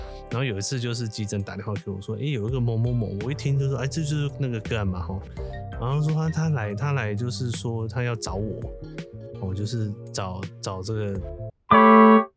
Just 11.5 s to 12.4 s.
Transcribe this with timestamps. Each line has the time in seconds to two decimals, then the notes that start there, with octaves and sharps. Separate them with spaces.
11.71 A3 G4 C#5 B5 D6